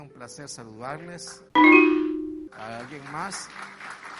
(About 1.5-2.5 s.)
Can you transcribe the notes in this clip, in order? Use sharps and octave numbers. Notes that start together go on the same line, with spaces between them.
D#4
F4
F#4